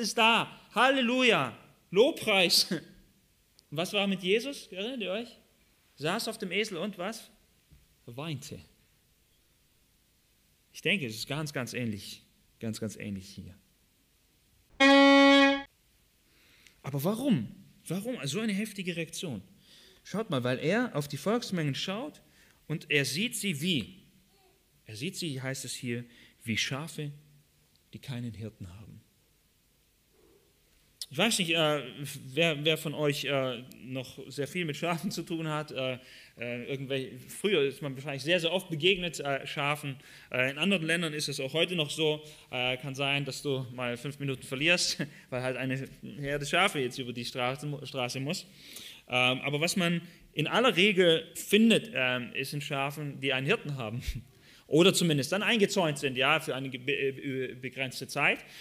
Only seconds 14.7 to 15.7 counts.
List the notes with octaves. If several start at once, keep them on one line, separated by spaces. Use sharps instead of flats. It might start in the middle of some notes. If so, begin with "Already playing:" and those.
C#4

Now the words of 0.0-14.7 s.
ist da. Halleluja, Lobpreis. Und was war mit Jesus? Erinnert ihr euch? Saß auf dem Esel und was? Weinte. Ich denke, es ist ganz, ganz ähnlich Ganz, ganz ähnlich hier.